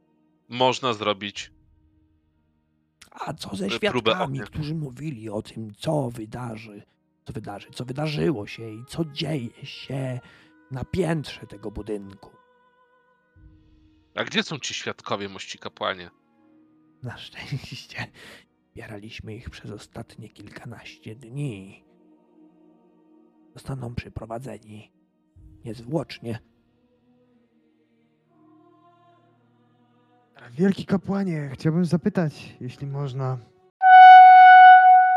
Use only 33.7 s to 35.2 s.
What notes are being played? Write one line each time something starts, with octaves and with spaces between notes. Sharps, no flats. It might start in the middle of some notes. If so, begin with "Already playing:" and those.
F#5